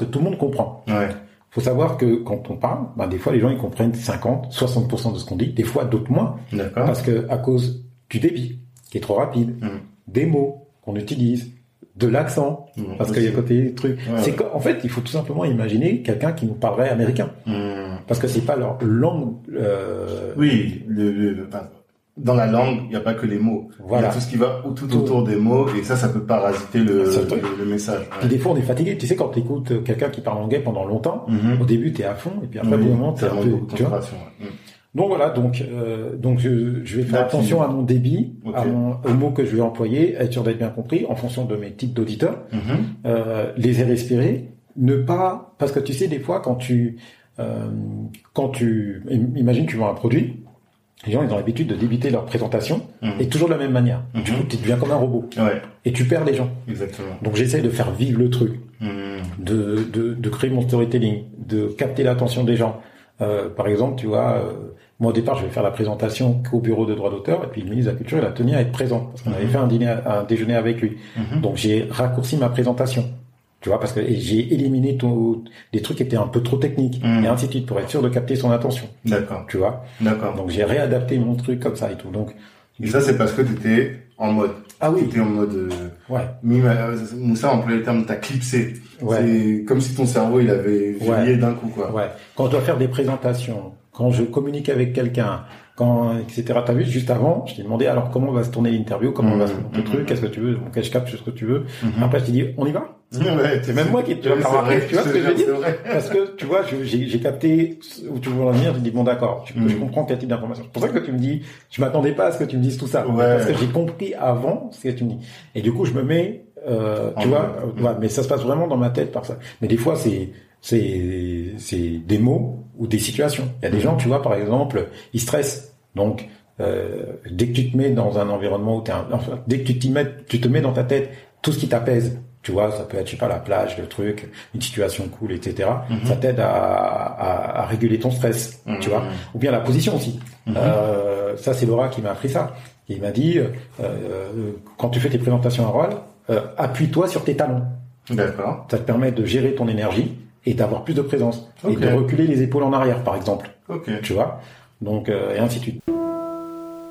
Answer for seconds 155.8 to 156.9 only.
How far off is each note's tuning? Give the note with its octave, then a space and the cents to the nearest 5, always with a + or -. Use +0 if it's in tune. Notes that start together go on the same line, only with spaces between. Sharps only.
E4 +15